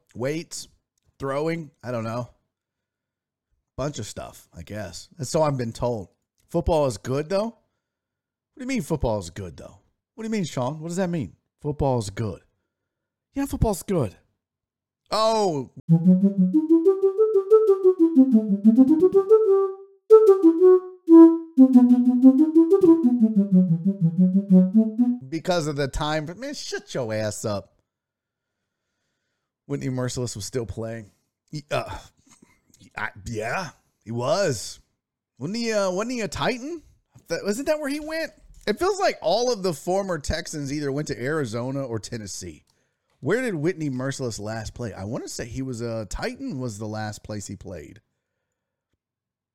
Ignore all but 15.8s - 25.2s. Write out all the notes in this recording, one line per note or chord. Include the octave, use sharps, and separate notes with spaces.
E3
F#3
G3
F#3
D#4
E4
G4
G4
A4
G4
A4
G4
F#4
E4
C4
A3
G3
A3
C4
D#4
F#4
G4
A4
G4
A4
G4
E4
F#4
E4
C4
B3
B3
B3
C4
D#4
E4
G4
F#4
E4
B3
A3
G3
F#3
E3
G3
E3
F#3
G3
F#3
A3
B3